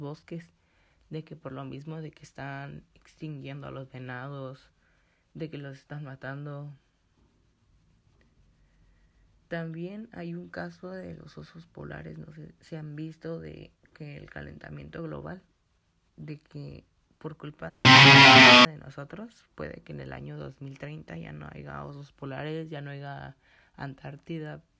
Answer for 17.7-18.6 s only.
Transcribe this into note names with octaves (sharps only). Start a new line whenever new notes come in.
C3
C#3
C#3
C#3
C3
C3
B2